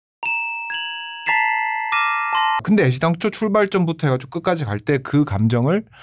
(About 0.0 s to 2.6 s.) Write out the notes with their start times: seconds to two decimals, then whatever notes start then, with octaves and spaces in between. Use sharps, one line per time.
0.23 A#5 E7
0.70 G#6 F7 F#7
1.26 A5 A#5 A6 B6 C7 E7
1.92 D6 F6 A#6 D#7 E7
2.33 A5 C6 A#6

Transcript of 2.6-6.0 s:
근데 애시당초 출발점부터 해가지고 끝까지 갈 때 그 감정을